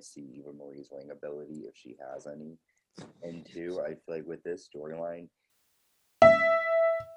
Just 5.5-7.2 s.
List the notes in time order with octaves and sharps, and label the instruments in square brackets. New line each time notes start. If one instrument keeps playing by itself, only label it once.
[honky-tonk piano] E5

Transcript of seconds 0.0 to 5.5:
of see Eva Marie's ring ability if she has any. And two, I feel like with this storyline,